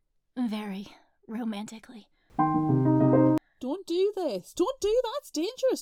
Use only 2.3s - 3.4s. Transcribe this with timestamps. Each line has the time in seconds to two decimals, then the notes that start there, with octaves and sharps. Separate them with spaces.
2.38 D#3 G5 C6
2.54 D#3
2.69 C3
2.85 D#4
3.00 C3 D#5
3.13 D#4 C5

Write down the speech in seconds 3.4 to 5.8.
Don't do this. Don't do that. It's dangerous.